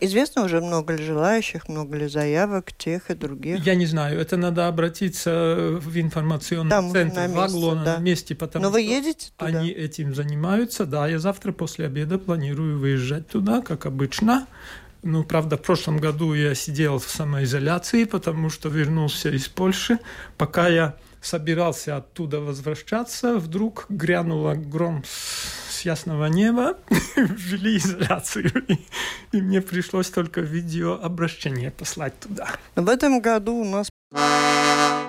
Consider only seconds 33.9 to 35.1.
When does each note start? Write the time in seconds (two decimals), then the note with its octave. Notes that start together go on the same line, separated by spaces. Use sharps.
34.14 D3 B3